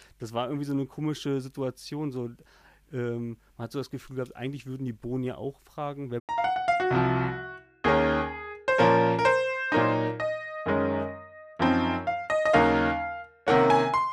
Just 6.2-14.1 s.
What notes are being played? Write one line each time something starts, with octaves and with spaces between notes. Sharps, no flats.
A#5
F5
F#5
F#5
F5
F#4
C2 C3 F3
D#2 D#3 A#3 C#4 G#4
C5
A#2 F3 A#3 C#4 A#4
A#4
C5
A#2 F#3 A#3 D#4
D#5
F#2 D#3 G#3 C#4
F#2 F3 C4 D#4
F5
D#5
D#5
D#2 C#3 F#3 A#3 D#4 F5
C3 D#3 A#3 C#4 F#5
G#5
C6